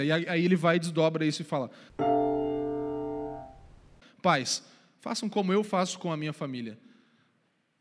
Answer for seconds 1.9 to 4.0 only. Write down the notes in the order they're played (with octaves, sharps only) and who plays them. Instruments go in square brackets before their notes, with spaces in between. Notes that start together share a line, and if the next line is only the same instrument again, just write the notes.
[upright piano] C3 F5 [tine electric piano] D4 A4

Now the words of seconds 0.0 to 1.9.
E aí ele vai e desdobra isso e fala: